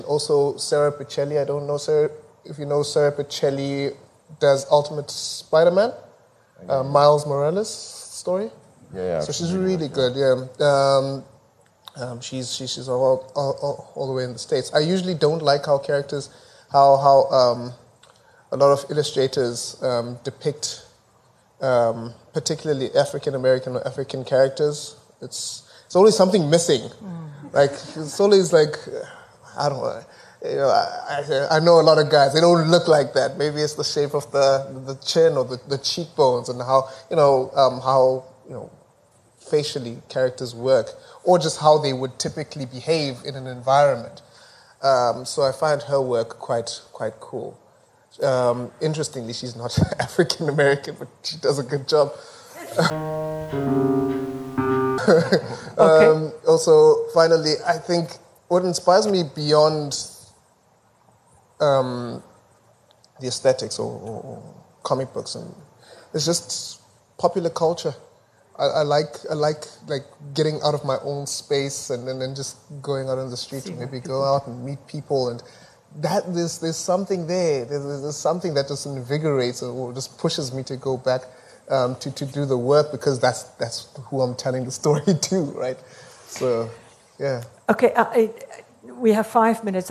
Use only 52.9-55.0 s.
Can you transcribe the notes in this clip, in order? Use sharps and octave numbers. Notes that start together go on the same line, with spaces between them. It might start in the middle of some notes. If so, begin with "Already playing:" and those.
Already playing: D#3
C#3
C3
C3